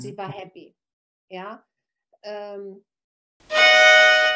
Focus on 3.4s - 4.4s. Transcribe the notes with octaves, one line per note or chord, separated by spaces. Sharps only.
D#5 F#5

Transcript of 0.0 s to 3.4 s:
mhm. sie war happy. Ja. Ähm,